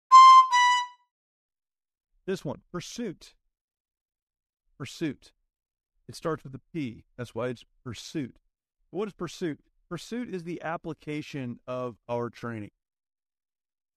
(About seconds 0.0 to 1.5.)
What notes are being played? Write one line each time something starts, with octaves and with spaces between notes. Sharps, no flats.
C6
B5